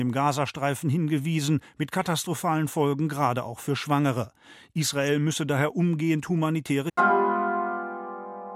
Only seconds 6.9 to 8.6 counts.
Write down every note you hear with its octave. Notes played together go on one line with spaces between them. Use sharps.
G3 G#3 B3 F4